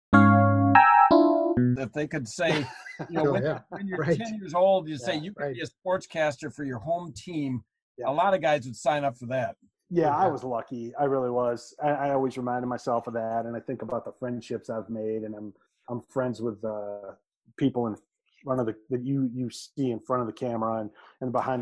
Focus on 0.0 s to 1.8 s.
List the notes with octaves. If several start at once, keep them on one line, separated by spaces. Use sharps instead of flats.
G#2 C#4 C#5 F5
G5 G#5 A#5 E6
D4 E4 F4
B2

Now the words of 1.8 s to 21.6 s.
If they could say, you know, Oh, when, yeah. when you're Right. 10 years old, you say you could right. be a sportscaster for your home team. Yeah. A lot of guys would sign up for that. Yeah, I was lucky. I really was. I, I always reminded myself of that, and I think about the friendships I've made, and I'm I'm friends with uh, people in front of the that you you see in front of the camera and and behind